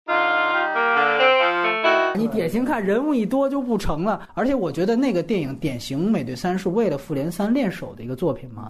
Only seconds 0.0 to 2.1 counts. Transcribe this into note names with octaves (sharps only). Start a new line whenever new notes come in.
D3 D#4 F4
D#4
G3
A#3
D3
C4
F3
A3
D#3 E4 F#4